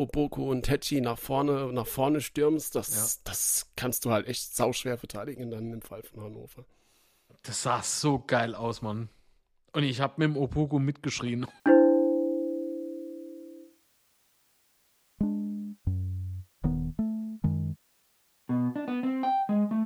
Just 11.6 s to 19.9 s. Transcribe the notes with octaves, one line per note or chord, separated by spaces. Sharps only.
D4 E4 C5
G#3 D4
F#2
D#1 D#3 B3
A3
F#2 D#3 G#3
B2
D4
B3
C4
G5
G#3
A3